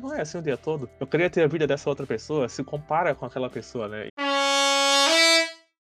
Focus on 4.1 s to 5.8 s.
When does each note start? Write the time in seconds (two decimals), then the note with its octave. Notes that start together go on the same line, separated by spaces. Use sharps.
4.19 C#4
5.07 E4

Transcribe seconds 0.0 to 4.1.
não é assim o dia todo. Eu queria ter a vida dessa outra pessoa, se compara com aquela pessoa, né?